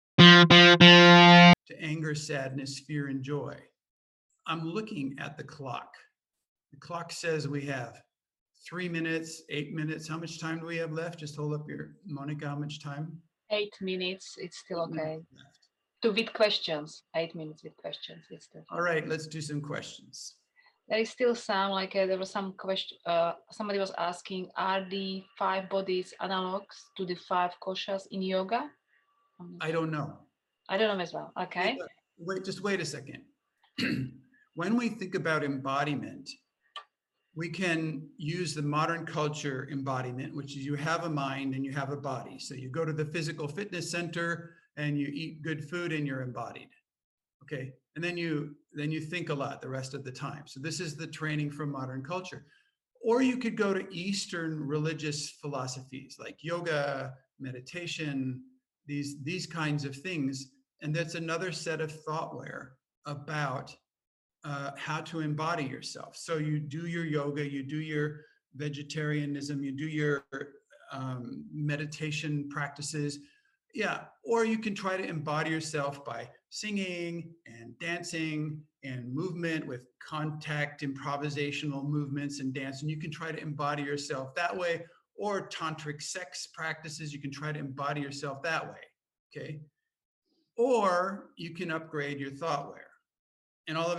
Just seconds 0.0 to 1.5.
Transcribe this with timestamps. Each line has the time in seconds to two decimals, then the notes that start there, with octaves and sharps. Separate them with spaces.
0.20 F3
0.51 F3
0.81 F3